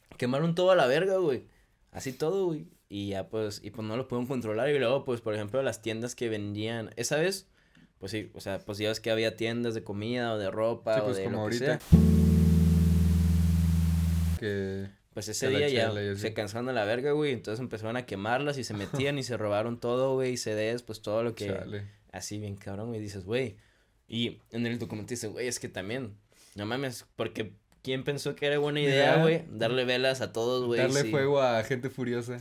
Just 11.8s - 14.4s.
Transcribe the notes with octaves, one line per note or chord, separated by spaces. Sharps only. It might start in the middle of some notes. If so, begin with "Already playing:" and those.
E2 E3 F#3 A3